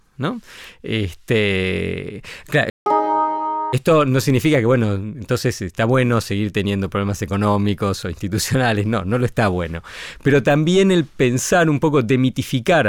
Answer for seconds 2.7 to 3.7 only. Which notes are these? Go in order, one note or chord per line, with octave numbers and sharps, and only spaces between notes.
D#4 G#4